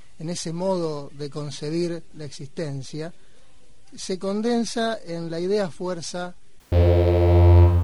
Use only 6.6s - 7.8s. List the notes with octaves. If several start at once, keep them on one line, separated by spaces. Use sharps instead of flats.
F2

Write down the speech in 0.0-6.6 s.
en ese modo de concebir la existencia se condensa en la idea fuerza